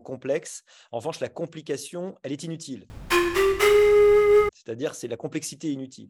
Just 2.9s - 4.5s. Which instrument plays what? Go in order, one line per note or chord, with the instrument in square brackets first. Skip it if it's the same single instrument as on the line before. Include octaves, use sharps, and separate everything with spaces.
[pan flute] F4
G4
G#4